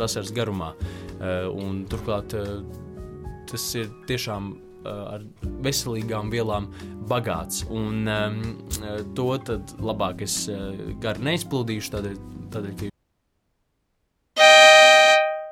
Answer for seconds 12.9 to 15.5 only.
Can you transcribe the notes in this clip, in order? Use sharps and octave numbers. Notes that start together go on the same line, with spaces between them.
D#5 G5